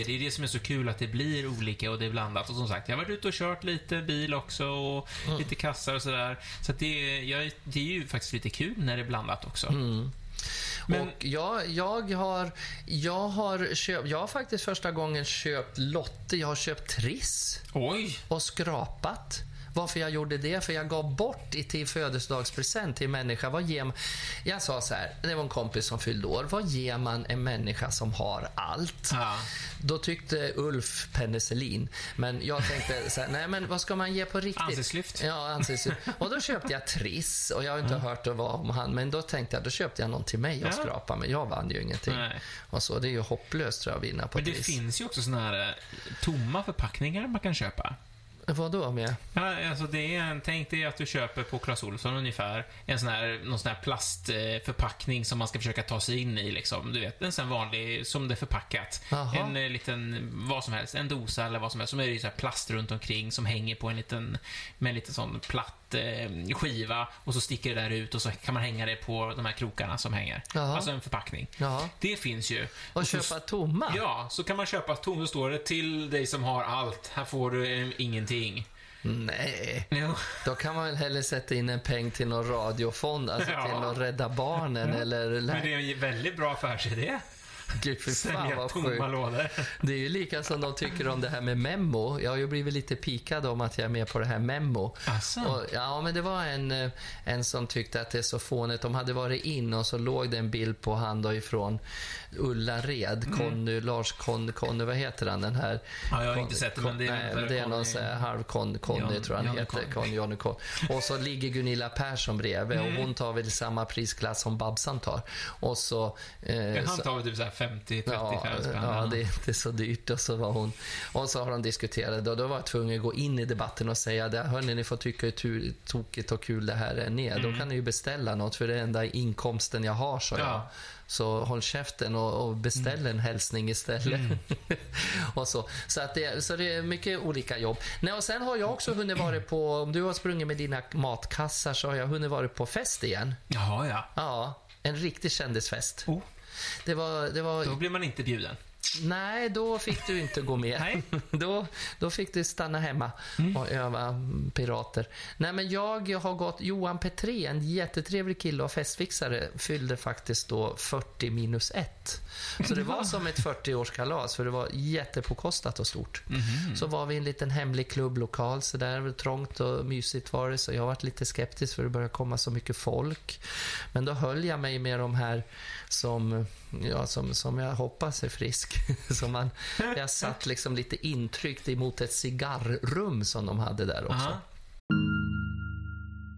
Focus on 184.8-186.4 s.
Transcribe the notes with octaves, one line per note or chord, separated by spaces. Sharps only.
D#2 G#2 F6